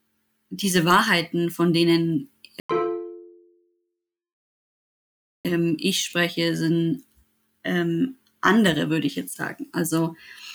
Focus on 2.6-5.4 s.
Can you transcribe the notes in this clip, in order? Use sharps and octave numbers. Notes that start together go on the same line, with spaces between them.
F4 A4 C6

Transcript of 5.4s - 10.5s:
ich spreche, sind andere, würde ich jetzt sagen. Also